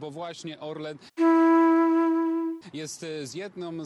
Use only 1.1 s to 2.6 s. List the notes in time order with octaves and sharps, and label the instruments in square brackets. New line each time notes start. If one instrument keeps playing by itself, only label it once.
[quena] E4